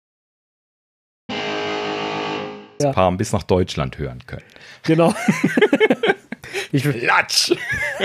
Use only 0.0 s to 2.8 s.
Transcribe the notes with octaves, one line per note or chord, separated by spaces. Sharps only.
G#3 C4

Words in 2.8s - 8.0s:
Facepalm bis nach Deutschland hören können. Genau. ich, Latsch!